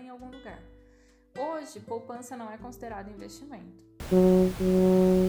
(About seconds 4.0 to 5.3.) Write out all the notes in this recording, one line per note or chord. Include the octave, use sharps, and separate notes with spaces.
F#3
F#3